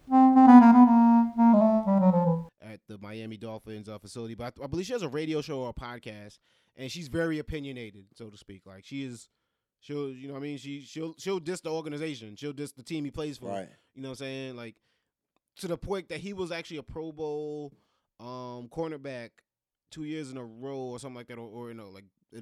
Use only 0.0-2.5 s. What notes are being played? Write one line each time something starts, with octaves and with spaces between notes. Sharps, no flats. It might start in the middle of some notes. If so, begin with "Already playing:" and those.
C4
C4
B3
A#3
B3
A#3
A#3
G#3
A3
G3
F#3
F3
E3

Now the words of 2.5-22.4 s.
at the Miami Dolphins uh, facility. But I, I believe she has a radio show or a podcast, and she's very opinionated, so to speak. Like she is, she'll, you know, what I mean, she she'll she'll diss the organization, she'll diss the team he plays for. Right. You know what I'm saying? Like to the point that he was actually a Pro Bowl um cornerback two years in a row or something like that, or, or you know, like in